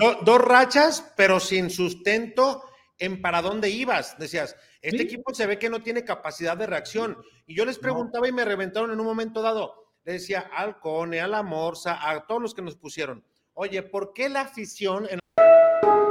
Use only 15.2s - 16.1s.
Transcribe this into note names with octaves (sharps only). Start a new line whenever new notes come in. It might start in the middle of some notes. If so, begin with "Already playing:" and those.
E5
G#4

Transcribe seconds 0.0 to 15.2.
dos rachas, pero sin sustento en para dónde ibas. Decías, este equipo se ve que no tiene capacidad de reacción. Y yo les preguntaba y me reventaron en un momento dado, le decía al Cone, a la Morsa, a todos los que nos pusieron, oye, ¿por qué la afición, en